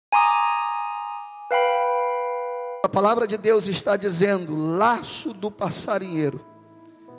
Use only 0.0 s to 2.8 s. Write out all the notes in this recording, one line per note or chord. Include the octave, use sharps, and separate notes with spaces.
G#5 A#5 C6 D6 D#6
B4 F5 G5 B5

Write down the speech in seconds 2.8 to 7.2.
a palavra de Deus está dizendo laço do passarinheiro,